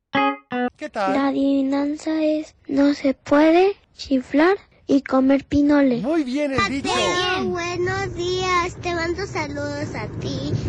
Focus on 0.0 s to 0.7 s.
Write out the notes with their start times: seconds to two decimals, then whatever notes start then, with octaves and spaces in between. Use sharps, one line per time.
0.15 C#4 G#4
0.52 B3